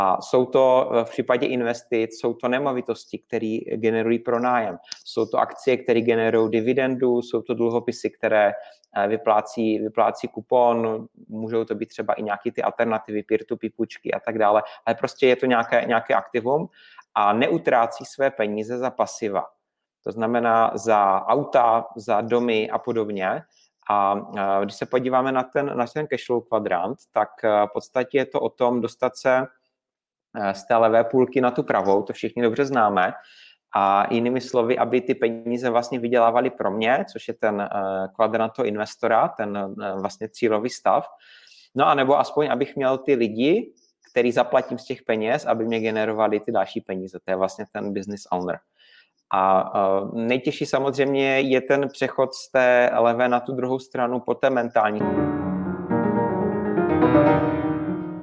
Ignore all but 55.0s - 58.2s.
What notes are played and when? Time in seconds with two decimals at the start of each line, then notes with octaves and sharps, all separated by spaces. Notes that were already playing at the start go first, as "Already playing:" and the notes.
Already playing: A#2 D3 F3 F#3 G#3
55.17 D3
55.42 F#2
55.65 F3
55.90 A#2 D#3 A#3
56.03 G#3
56.15 A#2 D#3 A#3
56.28 F#3
56.40 D#3 G#3
56.52 G#3
56.65 D#3 G#3
56.76 F3 F4
56.89 F2 D#3 D#4
57.01 B2 B3
57.14 D3 D#3 D4
57.26 D#3 D#4
57.39 D#3
57.63 D#3
57.88 F3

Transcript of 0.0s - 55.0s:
A jsou to v případě investic, jsou to nemovitosti, které generují pronájem. Jsou to akcie, které generují dividendu, jsou to dluhopisy, které eh, vyplácí, vyplácí kupon, můžou to být třeba i nějaké ty alternativy, peer-to-peer půjčky a tak dále, ale prostě je to nějaké, nějaké aktivum a neutrácí své peníze za pasiva. To znamená za auta, za domy a podobně. A když se podíváme na ten, na ten cashflow kvadrant, tak eh, v podstatě je to o tom dostat se Eh, z té levé půlky na tu pravou, to všichni dobře známe. A jinými slovy, aby ty peníze vlastně vydělávaly pro mě, což je ten eh, kvadrant toho investora, ten eh, vlastně cílový stav. No a nebo aspoň, abych měl ty lidi, který zaplatím z těch peněz, aby mě generovali ty další peníze. To je vlastně ten business owner. A nejtěžší samozřejmě je ten přechod z té levé na tu druhou stranu po té mentální